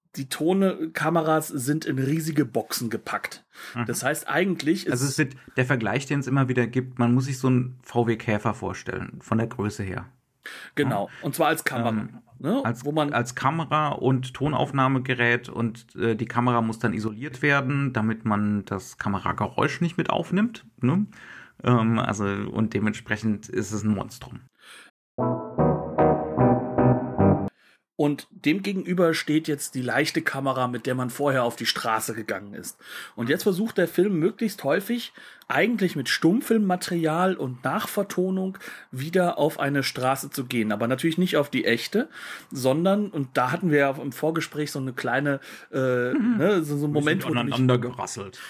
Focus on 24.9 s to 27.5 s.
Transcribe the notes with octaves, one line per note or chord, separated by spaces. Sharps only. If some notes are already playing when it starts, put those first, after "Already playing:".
B2 A3 E4
D#2 D#3 F#3 B3 D#4
D#2 D#3 F#3 B3 D#4
C2 B2 G3 D#4
C2 B2 G3 D#4
G1 G2 D#3 G3 D#4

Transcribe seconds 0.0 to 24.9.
die Tonkameras sind in riesige Boxen gepackt. Mhm. Das heißt eigentlich Also es wird der Vergleich, den es immer wieder gibt, man muss sich so einen VW Käfer vorstellen, von der Größe her. Genau, ja. und zwar als Kamera. Ähm, ne? als, wo man als Kamera und Tonaufnahmegerät und äh, die Kamera muss dann isoliert werden, damit man das Kamerageräusch nicht mit aufnimmt. Ne? Ähm, also und dementsprechend ist es ein Monstrum.